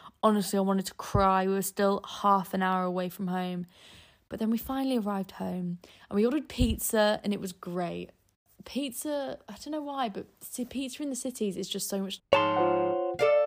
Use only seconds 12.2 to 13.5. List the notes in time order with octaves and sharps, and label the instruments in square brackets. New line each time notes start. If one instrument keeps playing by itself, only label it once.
[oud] G#2 F3 [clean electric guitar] C#5 A5 C6
[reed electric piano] F4 C5 F#5
[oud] A4 D5 F5